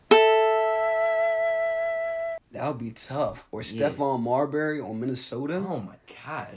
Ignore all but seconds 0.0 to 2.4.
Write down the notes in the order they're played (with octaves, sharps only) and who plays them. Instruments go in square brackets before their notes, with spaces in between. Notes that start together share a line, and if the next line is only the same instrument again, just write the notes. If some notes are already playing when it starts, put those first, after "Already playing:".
[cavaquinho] A4 [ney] E5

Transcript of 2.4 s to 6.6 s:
That would be tough. Or Yeah. Stephon Marbury on Minnesota. Oh my gosh.